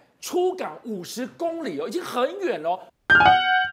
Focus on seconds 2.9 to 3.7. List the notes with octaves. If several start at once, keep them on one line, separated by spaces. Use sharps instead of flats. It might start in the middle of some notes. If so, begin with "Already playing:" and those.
G6
F6
G#5
F#5